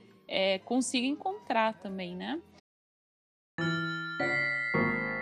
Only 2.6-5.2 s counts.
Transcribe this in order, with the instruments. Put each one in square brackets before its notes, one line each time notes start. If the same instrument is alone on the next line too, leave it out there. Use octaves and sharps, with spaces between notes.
[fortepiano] E3 [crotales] F6 A6
[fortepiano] C#3 D5 F#5 [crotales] B6 C7
[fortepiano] G#1 A#3 C#6